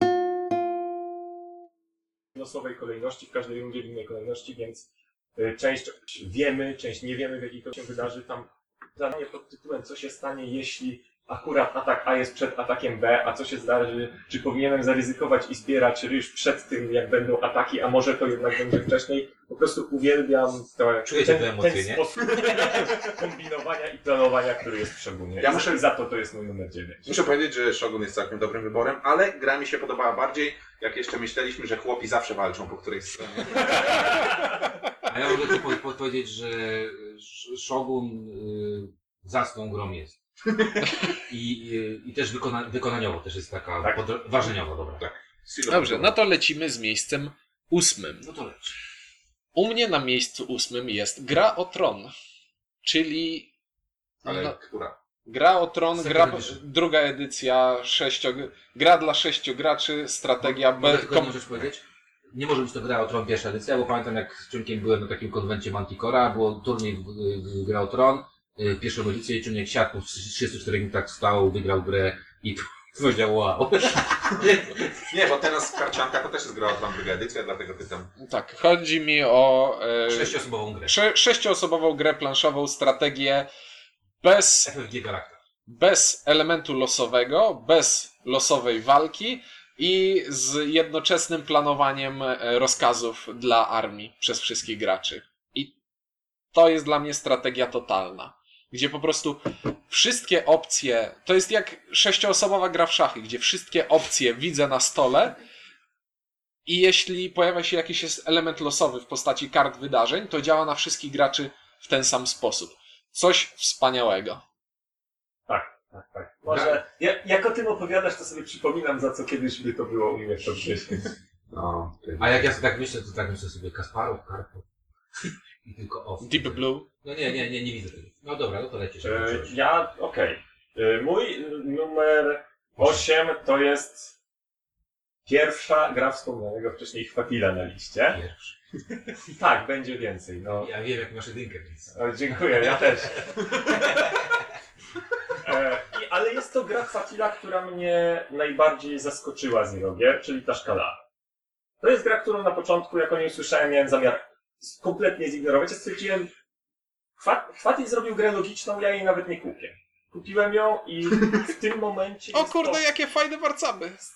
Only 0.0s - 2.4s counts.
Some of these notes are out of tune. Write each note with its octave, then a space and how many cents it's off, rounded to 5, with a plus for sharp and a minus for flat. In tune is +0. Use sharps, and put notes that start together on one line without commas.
F4 +45
F4 +0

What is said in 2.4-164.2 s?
w losowej kolejności, w każdej rundzie w innej kolejności, więc y, część wiemy, część nie wiemy, w jakiej to się wydarzy. Tam zadanie pod tytułem, co się stanie, jeśli akurat atak A jest przed atakiem B, a co się zdarzy, czy powinienem zaryzykować i zbierać ryż przed tym, jak będą ataki, a może to jednak będzie wcześniej. Po prostu uwielbiam to, Czujecie ten, te emocje, ten nie? sposób kombinowania i planowania, który jest w Shogunie. Ja muszę- za to to jest mój numer 9. Muszę powiedzieć, że Shogun jest całkiem dobrym wyborem, ale gra mi się podobała bardziej, jak jeszcze myśleliśmy, że chłopi zawsze walczą po którejś stronie. A ja mogę tylko po- podpowiedzieć, że Sh- Shogun y, zacną grą jest. I, y, i też wykona, wykonaniowo też jest taka, Tak. ważeniowo dobra. Tak. Dobrze, no to lecimy z miejscem ósmym. No to leci. U mnie na miejscu ósmym jest Gra o Tron, czyli Ale no, która? Gra o Tron, gra, druga edycja, sześcio, gra dla sześciu graczy, strategia Mogę bez... tylko jedną rzecz powiedzieć? Nie może być to gra o Tron pierwsza edycja, bo pamiętam jak z członkiem byłem na takim konwencie Manticora, było turniej w, w, w gra o Tron, pierwszą edycję i członek siadł po 34 minutach wstał, wygrał grę i powiedział wow. Nie, bo teraz karcianka to też jest gra o Tron druga edycja, dlatego pytam. Tak, chodzi mi o e, Sześciosobową grę. sze, sześcioosobową grę planszową, strategię bez FFG Galacta. bez elementu losowego, bez losowej walki i z jednoczesnym planowaniem e, rozkazów dla armii przez wszystkich graczy. I to jest dla mnie strategia totalna. Gdzie po prostu wszystkie opcje, to jest jak sześcioosobowa gra w szachy, gdzie wszystkie opcje widzę na stole i jeśli pojawia się jakiś element losowy w postaci kart wydarzeń, to działa na wszystkich graczy w ten sam sposób. Coś wspaniałego. Tak, tak. Może ja, jak o tym opowiadasz, to sobie przypominam, za co kiedyś by to było u mnie w top 10. No, A jak ja sobie tak myślę, to tak myślę sobie Kasparow, Karpow i tylko off. Deep Blue. No nie, nie, nie, nie widzę tego. No dobra, no to lecisz. E, ja, okej. E, Mój numer 8 to jest pierwsza gra wspomnianego wcześniej Chwatila na liście. Pierwszy. Tak, będzie więcej. No, Ja wiem, jak masz jedynkę, więc... o, dziękuję, ja też. E, i, ale jest to gra Chwatila, która mnie najbardziej zaskoczyła z jego gier, czyli ta szkala. To jest gra, którą na początku, jak o niej usłyszałem, miałem zamiar kompletnie zignorować. Ja stwierdziłem, Chwatil zrobił grę logiczną, ja jej nawet nie kupię. Kupiłem ją i w tym momencie. O kurde, to, jakie fajne warcaby! z